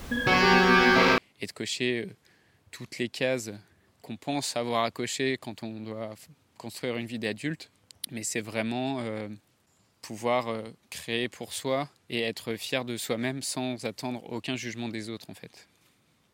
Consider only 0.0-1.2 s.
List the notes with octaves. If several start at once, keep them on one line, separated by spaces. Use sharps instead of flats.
B3 G#6
D3 F#4 C#5
G4
C4 A#4 C5 E5 B5